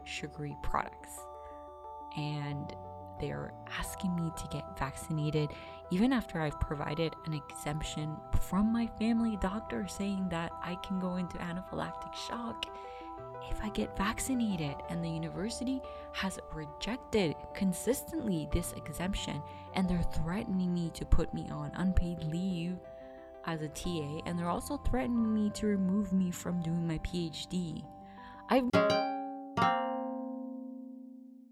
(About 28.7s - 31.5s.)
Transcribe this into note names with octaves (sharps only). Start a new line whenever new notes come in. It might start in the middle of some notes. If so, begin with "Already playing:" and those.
G#3 C#4
G5
A#3 C4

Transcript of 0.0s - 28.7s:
sugary products. And they're asking me to get vaccinated, even after I've provided an exemption from my family doctor saying that I can go into anaphylactic shock if I get vaccinated. And the university has rejected consistently this exemption, and they're threatening me to put me on unpaid leave as a TA, and they're also threatening me to remove me from doing my PhD. I've